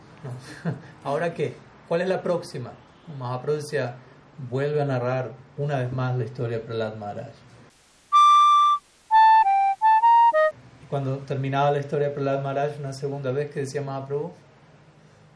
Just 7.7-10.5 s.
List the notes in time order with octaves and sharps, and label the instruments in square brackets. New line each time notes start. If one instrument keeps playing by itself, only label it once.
[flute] D6
A5
G5
A5
A#5
D#5